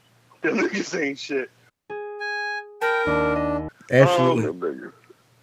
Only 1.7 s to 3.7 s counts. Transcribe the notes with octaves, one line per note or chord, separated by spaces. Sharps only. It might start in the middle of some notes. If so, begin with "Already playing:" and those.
G#4
G#5
A#4 G5 A5 B5
D#2 D4
D#5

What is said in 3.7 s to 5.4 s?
Absolutely. Little bigger.